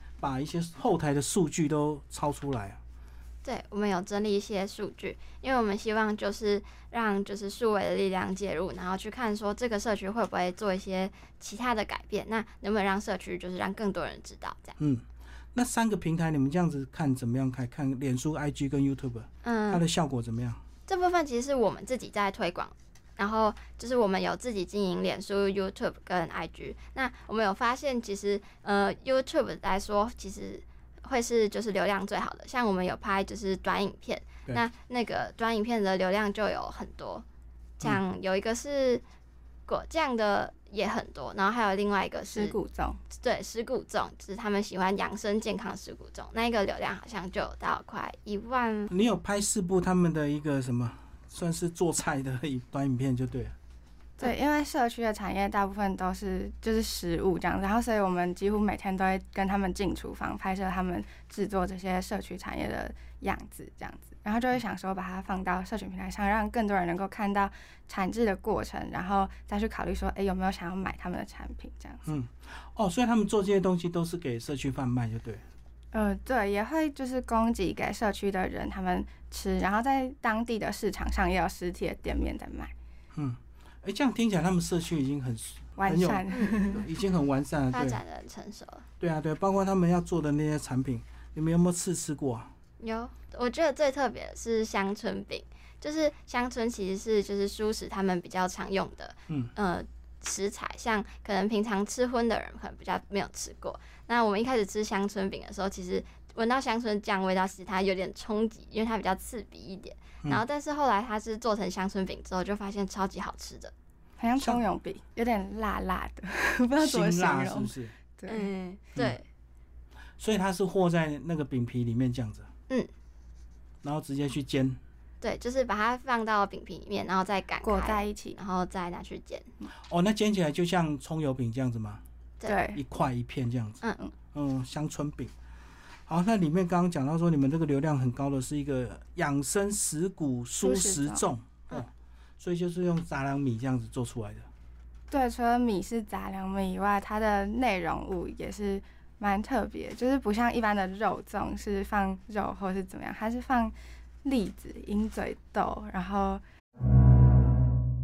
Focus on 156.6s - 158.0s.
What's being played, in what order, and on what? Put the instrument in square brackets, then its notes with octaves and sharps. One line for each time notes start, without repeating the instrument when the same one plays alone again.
[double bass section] C2 B2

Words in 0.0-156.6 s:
把一些后台的数据都抄出来啊。对，我们有整理一些数据，因为我们希望就是让就是数位的力量介入，然后去看说这个社区会不会做一些其他的改变，那能不能让社区就是让更多人知道这样。嗯，那三个平台你们这样子看怎么样？看看脸书、IG 跟 YouTube，嗯它嗯，的效果怎么样？这部分其实是我们自己在推广。然后就是我们有自己经营脸书、YouTube 跟 IG。那我们有发现，其实呃 YouTube 来说，其实 会是就是流量最好的。像我们有拍就是短影片，那那个短影片的流量就有很多，像有一个是果酱的也很多，然后还有另外一个尸是骨粽，对尸骨粽，就是他们喜欢养生健康尸骨粽，那一个流量好像就有到快一万你有拍四部他们的一个什么，算是做菜的一 短影片就对了。对，因为社区的产业大部分都是就是食物这样子，然后所以我们几乎每天都会跟他们进厨房拍摄他们制作这些社区产业的样子这样子，然后就会想说把它放到社群平台上，让更多人能够看到产制的过程，然后再去考虑说，哎，有没有想要买他们的产品这样子。哦，所以他们做这些东西都是给社区贩卖就对了。呃，对，也会就是供给给社区的人他们吃，然后在当地的市场上也有实体的店面在卖，嗯，哎，这样听起来他们社区已经很完善。已经很完善了，发展的很成熟了。对啊，对，包括他们要做的那些产品，你们有没有试吃过啊？有，我觉得最特别的是乡村饼，就是乡村其实是就是素食他们比较常用的，嗯呃，食材，像可能平常吃荤的人可能比较没有吃过。那我们一开始吃乡村饼的时候，其实闻到香椿酱味道，时它有点冲击，因为它比较刺鼻一点。嗯然后，但是后来它是做成香椿饼之后，就发现超级好吃的。好像葱油饼，有点辣辣的，不知道怎么形容辛辣是不。是？对，嗯，对，所以它是和在那个饼皮里面这样子，嗯，然后直接去煎。对，就是把它放到饼皮里面，然后再擀裹，在一起。然后再拿去煎。哦，那煎起来就像葱油饼这样子吗？对，一块一片这样子。嗯嗯，嗯，香椿饼。好，那里面刚刚讲到说，你们这个流量很高的是一个养生食谷蔬食粽嗯哦，所以就是用杂粮米这样子做出来的。对，除了米是杂粮米以外，它的内容物也是蛮特别，就是不像一般的肉粽是放肉或是怎么样，它是放栗子、鹰嘴豆，然后